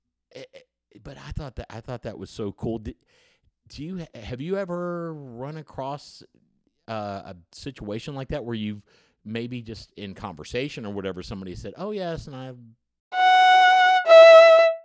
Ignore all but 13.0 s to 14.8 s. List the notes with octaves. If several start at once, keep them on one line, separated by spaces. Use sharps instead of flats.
F#5
E5